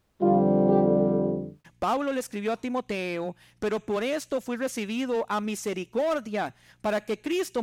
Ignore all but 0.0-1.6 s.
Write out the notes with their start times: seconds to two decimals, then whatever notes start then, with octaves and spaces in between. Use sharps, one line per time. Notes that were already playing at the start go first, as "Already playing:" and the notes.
0.21 F2 D3 G3 F4
0.68 G4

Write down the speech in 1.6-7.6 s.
Pablo le escribió a Timoteo, pero por esto fui recibido a misericordia, para que Cristo